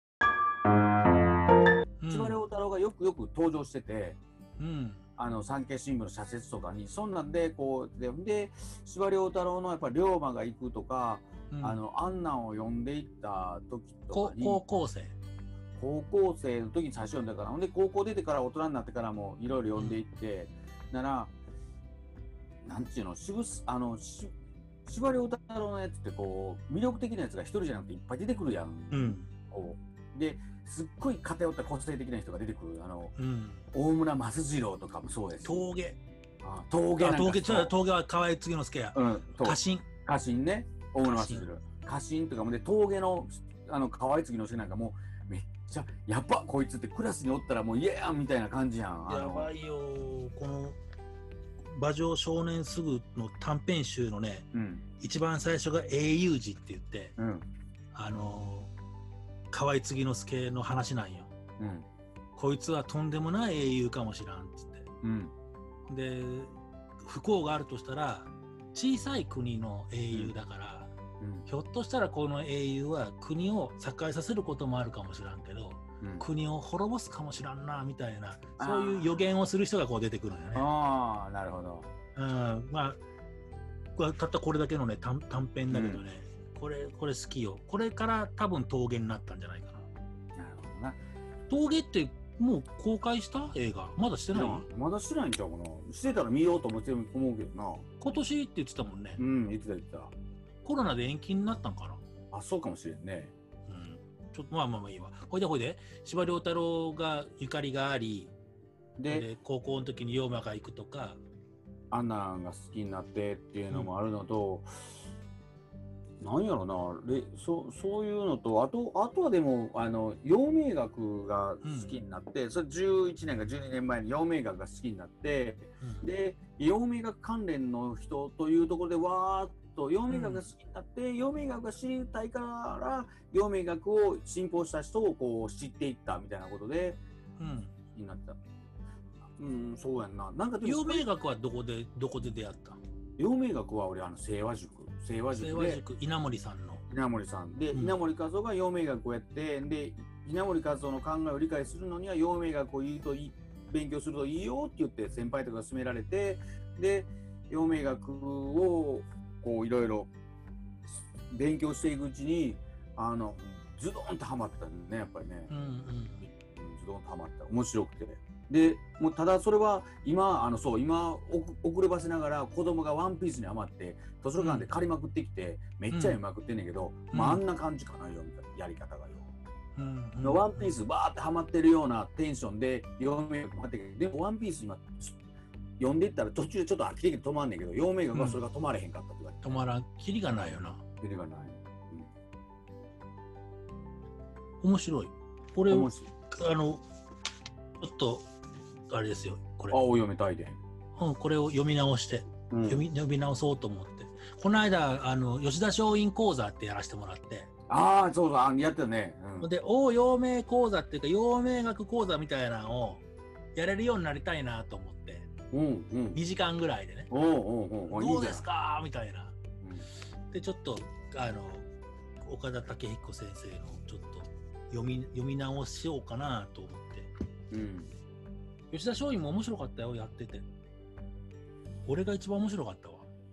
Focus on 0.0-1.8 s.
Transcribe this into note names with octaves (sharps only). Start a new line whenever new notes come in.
D6 G#6
G#2
F2
F3 A#4
A6